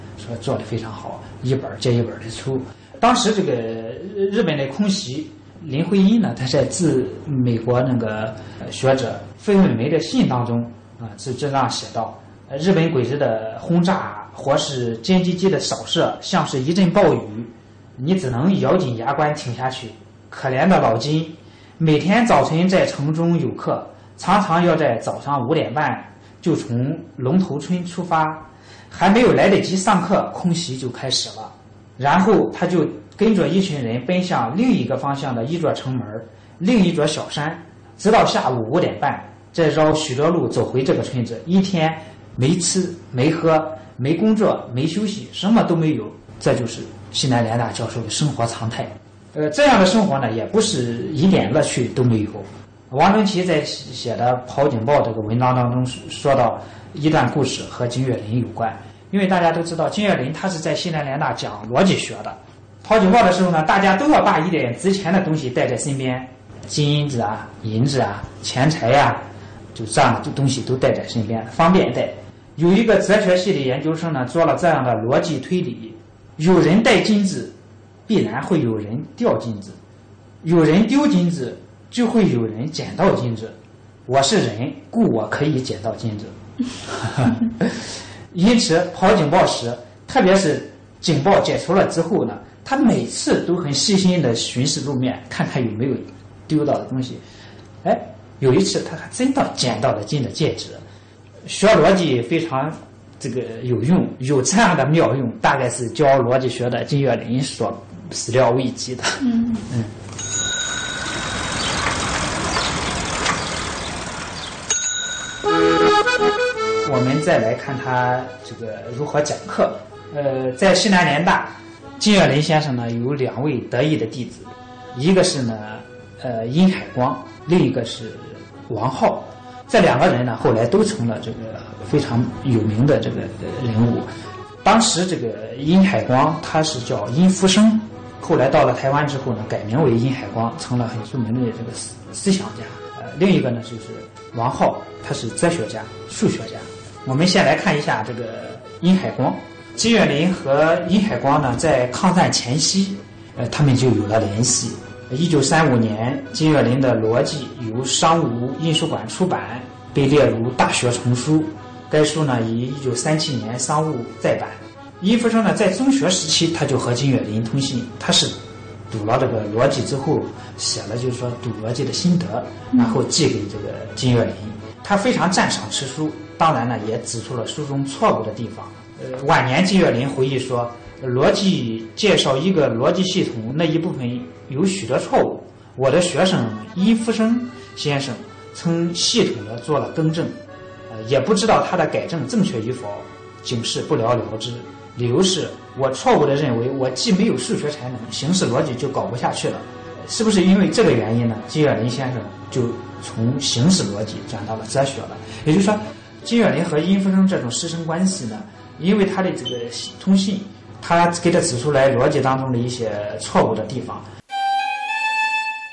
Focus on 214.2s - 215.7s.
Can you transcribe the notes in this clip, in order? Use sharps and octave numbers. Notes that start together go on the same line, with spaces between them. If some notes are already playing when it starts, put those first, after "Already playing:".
G5
G#5
A5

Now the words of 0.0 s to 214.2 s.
说做的非常好，一本接一本的出。当时这个日本的空袭，林徽因呢，他在致美国那个学者费慰梅的信当中啊，是这样写道：日本鬼子的轰炸或是歼击机的扫射，像是一阵暴雨，你只能咬紧牙关挺下去。可怜的老金，每天早晨在城中有课，常常要在早上五点半就从龙头村出发，还没有来得及上课，空袭就开始了。然后他就跟着一群人奔向另一个方向的一座城门，另一座小山，直到下午五点半，再绕许多路走回这个村子。一天没吃没喝没工作没休息，什么都没有。这就是西南联大教授的生活常态。呃，这样的生活呢，也不是一点乐趣都没有。王春奇在写的《跑警报》这个文章当中说到一段故事，和金岳霖有关。因为大家都知道，金岳霖他是在西南联大讲逻辑学的。跑警报的时候呢，大家都要把一点值钱的东西带在身边，金子啊、银子啊、钱财呀，就这样的东西都带在身边，方便带。有一个哲学系的研究生呢，做了这样的逻辑推理：有人带金子，必然会有人掉金子；有人丢金子，就会有人捡到金子。我是人，故我可以捡到金子。因此，跑警报时，特别是警报解除了之后呢，他每次都很细心的巡视路面，看看有没有丢到的东西。哎，有一次他还真的捡到了金的戒指。学逻辑非常这个有用，有这样的妙用，大概是教逻辑学的金岳霖所始料未及的。嗯嗯。我们再来看他这个如何讲课。呃，在西南联大，金岳霖先生呢有两位得意的弟子，一个是呢，呃，殷海光，另一个是王浩。这两个人呢后来都成了这个非常有名的这个人物。当时这个殷海光他是叫殷福生，后来到了台湾之后呢改名为殷海光，成了很著名的这个思思想家。呃，另一个呢就是王浩，他是哲学家、数学家。我们先来看一下这个殷海光，金岳霖和殷海光呢，在抗战前夕，呃，他们就有了联系。一九三五年，金岳霖的《逻辑》由商务印书馆出版，被列入大学丛书。该书呢，于一九三七年商务再版。殷福生呢，在中学时期他就和金岳霖通信，他是读了这个逻辑之后，写了就是说读逻辑的心得，然后寄给这个金岳霖。他非常赞赏此书，当然呢也指出了书中错误的地方。呃，晚年金岳霖回忆说，逻辑介绍一个逻辑系统那一部分有许多错误。我的学生殷福生先生曾系统的做了更正，呃，也不知道他的改正正确与否，仅是不了了之。理由是我错误的认为我既没有数学才能，形式逻辑就搞不下去了，是不是因为这个原因呢？金岳霖先生就从形式逻辑转到了哲学了。也就是说，金岳霖和殷福生这种师生关系呢，因为他的这个通信，他给他指出来逻辑当中的一些错误的地方，